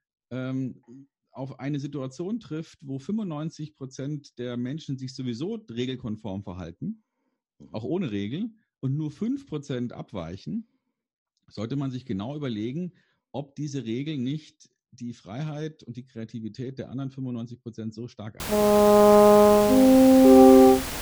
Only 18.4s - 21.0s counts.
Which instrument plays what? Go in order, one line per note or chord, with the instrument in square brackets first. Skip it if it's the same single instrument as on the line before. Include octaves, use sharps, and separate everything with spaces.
[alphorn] G#3
[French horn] C4
[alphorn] G4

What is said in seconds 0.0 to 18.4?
ähm, auf eine Situation trifft, wo 95 Prozent der Menschen sich sowieso regelkonform verhalten, auch ohne Regel, und nur 5 Prozent abweichen, sollte man sich genau überlegen, ob diese Regel nicht die Freiheit und die Kreativität der anderen 95 Prozent so stark